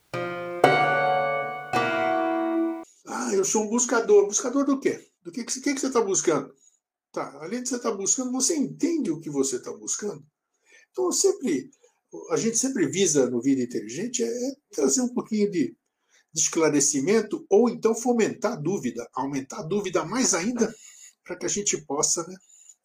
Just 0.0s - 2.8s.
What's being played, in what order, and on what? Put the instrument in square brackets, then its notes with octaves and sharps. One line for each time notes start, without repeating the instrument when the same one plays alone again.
[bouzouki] F3
[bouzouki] D3 A#3 C#5 [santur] F#5
[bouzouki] A#3 E4 F#4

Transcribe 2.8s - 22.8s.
Ah, eu sou um buscador. Buscador do quê? Do que, que, que você está buscando? Tá, além de você estar tá buscando, você entende o que você está buscando? Então, sempre, a gente sempre visa no Vida Inteligente é, é trazer um pouquinho de de esclarecimento ou então fomentar a dúvida, aumentar a dúvida mais ainda para que a gente possa né,